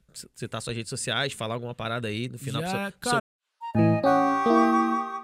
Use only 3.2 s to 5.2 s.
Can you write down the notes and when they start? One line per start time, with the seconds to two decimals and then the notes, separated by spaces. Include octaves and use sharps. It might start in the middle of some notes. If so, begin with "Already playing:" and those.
3.61 A#5
3.75 A2 E3 D#5 G#5
4.04 C#4 G4 F#5 C#6 D#6
4.46 A#3 E4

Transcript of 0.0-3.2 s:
citar suas redes sociais, falar alguma parada aí no final pro Já, seu, pro seu